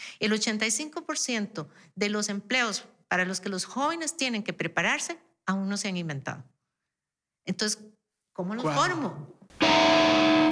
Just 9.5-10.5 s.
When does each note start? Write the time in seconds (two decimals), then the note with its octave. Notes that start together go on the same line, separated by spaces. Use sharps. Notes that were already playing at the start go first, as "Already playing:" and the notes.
9.62 D#4 C#5 E5 F#5 A5 A#5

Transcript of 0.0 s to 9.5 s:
El 85% de los empleos para los que los jóvenes tienen que prepararse, aún no se han inventado. Entonces, ¿cómo los formo?